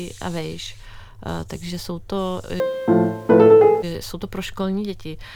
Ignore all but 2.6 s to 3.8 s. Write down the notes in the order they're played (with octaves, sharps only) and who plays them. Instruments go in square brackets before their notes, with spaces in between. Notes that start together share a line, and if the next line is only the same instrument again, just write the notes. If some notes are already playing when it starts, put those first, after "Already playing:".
Already playing: [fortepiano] C5
A2 F3
A2 F3 B4
A4
A4
G#4